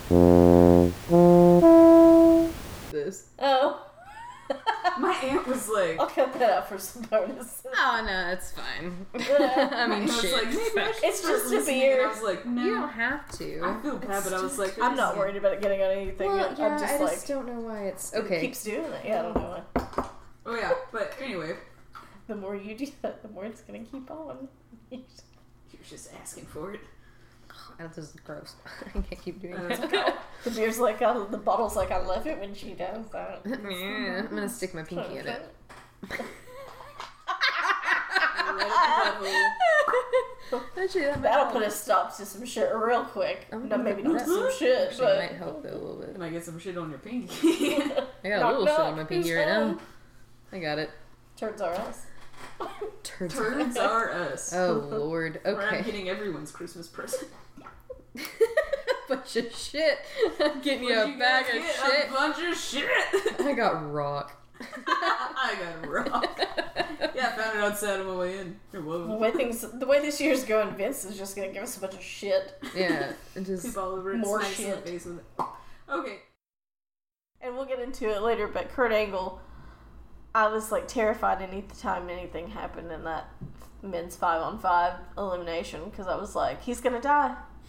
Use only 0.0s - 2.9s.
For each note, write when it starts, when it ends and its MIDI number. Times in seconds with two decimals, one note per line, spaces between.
0.11 0.86 41
1.11 1.59 53
1.62 2.47 64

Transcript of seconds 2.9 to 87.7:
this. Oh. My aunt was like, I'll cut that out for some bonus. Oh no, it's fine. I mean, I was shit. like, maybe I should It's start just a listening. beer. And I was like, no. you don't have to. I feel bad, but I was like, I'm not worried about it getting on anything. well, I'm just I like, just don't know why it's it okay. keeps doing it. Yeah, I don't know why. Oh yeah, but anyway, The more you do that, the more it's gonna keep on. you're just asking for it. That's just gross. I can't keep doing Uh, that. the beer's like, I, the bottle's like, I love it when she does that. Yeah, I'm gonna stick my pinky in it. Actually, that That'll help. put a stop to some shit real quick. No, maybe not some shit, Actually, but might help though a little You bit. might get some shit on your pinky. I got Knock, a little shit on my pinky who's right now. I got it. turns are us. Turds. Turns are us. Oh lord. Where I'm Okay. getting everyone's Christmas present. Bunch of shit. I'm getting you a you bag of get? shit. A bunch of shit. I got rock. I got rock. Yeah, I found it outside on my way in. The way things, the way this year's going, Vince is just gonna give us a bunch of shit, Yeah. and just Keep all over. More smacks the shit. face with it. Okay. and we'll get into it later. But Kurt Angle, I was like terrified any time anything happened in that men's five on five elimination because I was like, he's gonna die.